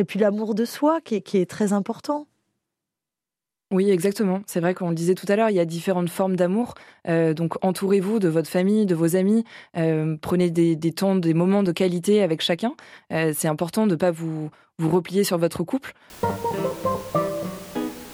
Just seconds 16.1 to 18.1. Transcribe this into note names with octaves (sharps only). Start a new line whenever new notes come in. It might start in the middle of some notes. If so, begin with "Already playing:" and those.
G2 A#4
A#4
E3 G3
C5
G2 C5
E3 G3 D5
F#3
B3 D#4 G#4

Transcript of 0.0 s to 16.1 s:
Et puis l'amour de soi qui est très important. Oui, exactement. C'est vrai qu'on le disait tout à l'heure, il y a différentes formes d'amour. Euh, donc entourez-vous de votre famille, de vos amis. Euh, prenez des, temps, des moments de qualité avec chacun. Euh, c'est important de ne pas vous, vous replier sur votre couple,